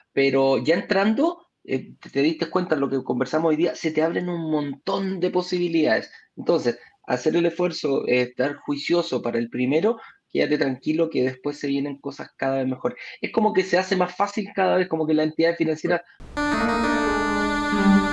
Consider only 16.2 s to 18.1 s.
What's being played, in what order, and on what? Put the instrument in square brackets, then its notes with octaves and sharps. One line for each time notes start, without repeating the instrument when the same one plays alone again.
[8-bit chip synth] D4
[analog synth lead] A3 [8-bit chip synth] D#4
[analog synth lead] A#3
[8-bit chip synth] D#4
[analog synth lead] A3 [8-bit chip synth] D4
[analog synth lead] G#3
G#3
G3